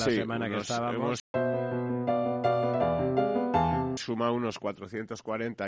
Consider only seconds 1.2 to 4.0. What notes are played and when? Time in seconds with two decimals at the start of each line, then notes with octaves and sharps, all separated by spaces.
1.34 B2 C5 E5
1.53 B3
1.71 B2
1.89 B3
2.07 B2 D5 F5
2.25 B3
2.44 B2 D5 F5
2.63 B3
2.73 E5
2.80 E2 D5 F5
2.99 C3
3.17 G#3 D5 F5
3.35 B3
3.54 E2 F5 A5
3.71 C3